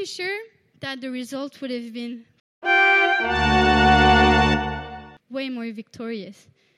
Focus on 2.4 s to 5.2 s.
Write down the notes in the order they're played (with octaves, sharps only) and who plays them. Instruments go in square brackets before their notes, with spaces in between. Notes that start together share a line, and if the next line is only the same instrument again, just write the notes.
[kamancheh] F4 G5 [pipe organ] G4
[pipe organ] D2 F#4 A5 [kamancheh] A#3 F#5